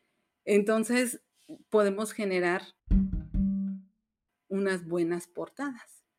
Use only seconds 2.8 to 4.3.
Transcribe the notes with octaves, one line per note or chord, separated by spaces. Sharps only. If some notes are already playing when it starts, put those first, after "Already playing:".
G3
D#3
G3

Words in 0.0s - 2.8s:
entonces podemos generar